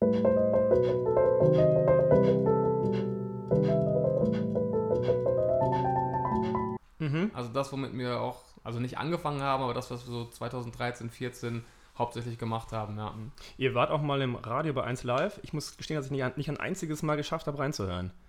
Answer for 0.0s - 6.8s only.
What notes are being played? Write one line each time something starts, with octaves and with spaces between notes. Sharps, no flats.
A2 G3 B4
C5
D#5
C5
B2 F#3 B4
B4
A4
C5
B4
C3 D#3 F#3 C5
D#5
C5
C5
C5
C3 E3 G3 B4
B4
A4
A4
B2 G3
C3 D#3 G3 B4
E5
D#5
B4
C5
C5
A2 E3 G3 B4
B4
A4
B2 F#3 B4
B4
C5
D#5
E5
C3 F#3 A5
A5
G5
A5
A5
B5
A2 F#3 A5
B5